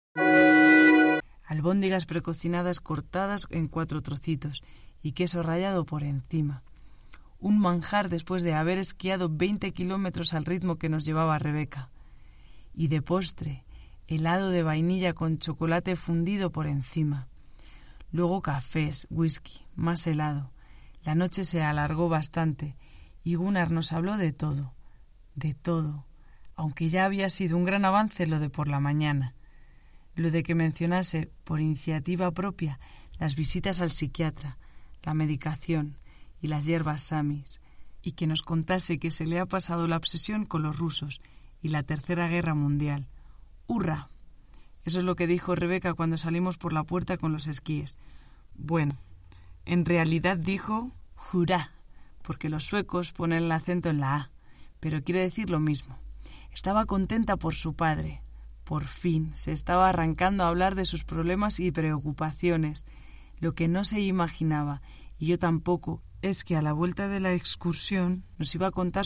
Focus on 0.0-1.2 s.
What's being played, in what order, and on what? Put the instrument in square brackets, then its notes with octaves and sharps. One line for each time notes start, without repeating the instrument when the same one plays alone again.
[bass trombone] D#3 [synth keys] F#4 C#5 F#5 [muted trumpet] B4